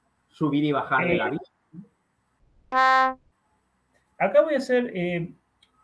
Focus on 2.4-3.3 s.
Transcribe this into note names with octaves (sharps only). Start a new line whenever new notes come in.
C4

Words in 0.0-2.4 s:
Subir y bajar de la eh, bici.